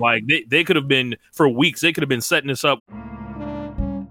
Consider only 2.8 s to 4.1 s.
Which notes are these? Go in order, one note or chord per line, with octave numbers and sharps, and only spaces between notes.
C#2 A2 A#3
D4
G3 C#4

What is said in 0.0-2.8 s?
like they, they could have been for weeks, they could have been setting this up